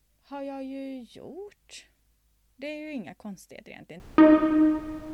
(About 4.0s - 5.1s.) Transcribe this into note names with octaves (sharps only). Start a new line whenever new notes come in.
D#4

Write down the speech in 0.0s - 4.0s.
har jag ju gjort. Det är ju inga konstigheter egentligen.